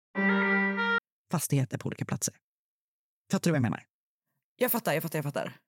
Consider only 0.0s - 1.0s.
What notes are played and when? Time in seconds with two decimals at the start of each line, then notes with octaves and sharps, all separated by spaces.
0.15 G3 G4
0.29 A#4
0.42 G4
0.78 A#4